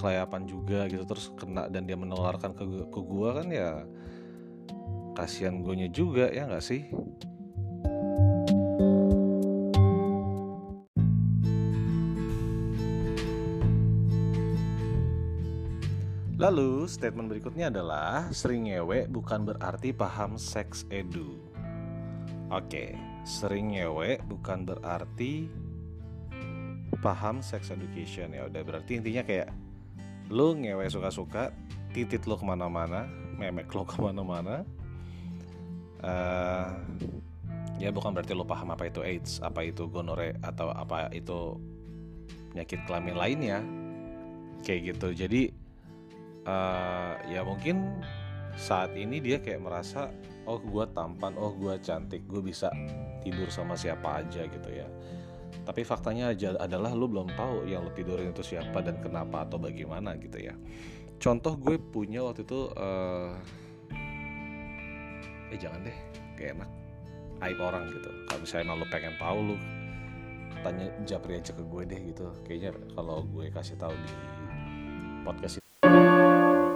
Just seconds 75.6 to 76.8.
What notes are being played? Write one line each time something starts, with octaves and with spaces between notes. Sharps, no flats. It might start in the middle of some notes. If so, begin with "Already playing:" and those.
F3 D4 C#5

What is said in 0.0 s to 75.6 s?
kelayapan juga gitu terus kena dan dia menularkan ke ke gua kan ya kasihan gue juga ya nggak sih Lalu, statement berikutnya adalah sering ngewe bukan berarti paham seks edu. Oke, sering ngewe bukan berarti paham sex education ya udah berarti intinya kayak lu ngewe suka-suka titit lo ke mana-mana memek lo ke mana-mana uh, ya bukan berarti lo paham apa itu AIDS apa itu gonore atau apa itu penyakit kelamin lainnya. Kayak gitu. Jadi uh, ya mungkin saat ini dia kayak merasa oh gue tampan oh gue cantik gue bisa tidur sama siapa aja gitu ya. Tapi faktanya aja adalah lu belum tahu yang lu tidurin itu siapa dan kenapa atau bagaimana gitu ya. Contoh gue punya waktu itu uh, eh jangan deh gak enak aib orang gitu. Kalau misalnya emang lu pengen tahu lu tanya japri aja ke gue deh gitu. Kayaknya kalau gue kasih tahu di podcast